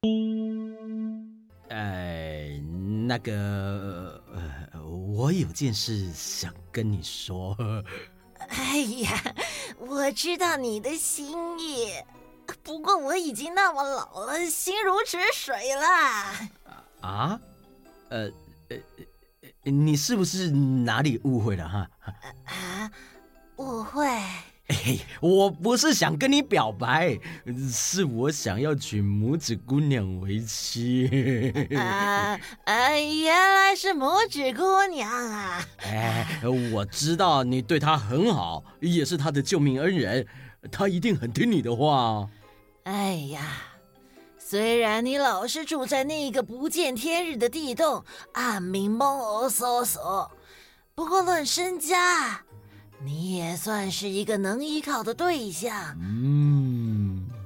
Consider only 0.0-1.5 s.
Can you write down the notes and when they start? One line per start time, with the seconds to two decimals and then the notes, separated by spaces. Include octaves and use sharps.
0.04 A3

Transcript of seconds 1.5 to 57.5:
：“呃，那个，呃，我有件事想跟你说。”“哎呀，我知道你的心意。”不过我已经那么老了，心如止水了。啊？呃呃，你是不是哪里误会了哈？啊？误会？嘿，我不是想跟你表白，是我想要娶拇指姑娘为妻。啊啊！原来是拇指姑娘啊！哎，我知道你对她很好，也是她的救命恩人，她一定很听你的话。哎呀，虽然你老是住在那个不见天日的地洞，暗明蒙哦搜索，不过论身家，你也算是一个能依靠的对象。嗯，